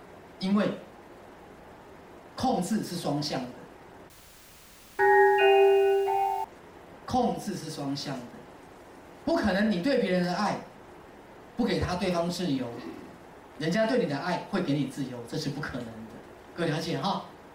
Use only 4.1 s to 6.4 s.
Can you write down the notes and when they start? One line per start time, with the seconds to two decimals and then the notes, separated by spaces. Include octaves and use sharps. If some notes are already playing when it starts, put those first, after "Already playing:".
4.99 G4 G#5 A#5 F#6 G#6 A#6
5.38 G4 E5 G5 F#6 D#7 F7
6.06 F#5 G5 A5